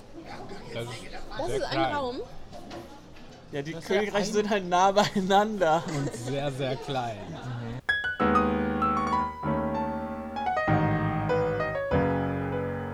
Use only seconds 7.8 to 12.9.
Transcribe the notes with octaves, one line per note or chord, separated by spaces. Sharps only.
G#6
F#6
D#2 D#3 G#3 B3 E6
D#6
E6
C#6
C#6
B5
D#2 D#3 A3 C#4
A5
G#5
F#5
D#5
A1 G#2 D#3
B4
D#5
C#5
F#1 F#2 C#3 B4
B4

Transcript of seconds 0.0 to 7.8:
Das ist, Das ist ein klein. Raum. Ja, die ja Königreiche sind halt nah beieinander. Und sehr, sehr klein.